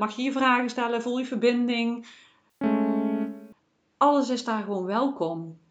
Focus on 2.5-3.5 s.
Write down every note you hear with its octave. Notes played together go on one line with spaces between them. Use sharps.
G#3 A3 C#4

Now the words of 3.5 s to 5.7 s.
Alles is daar gewoon welkom.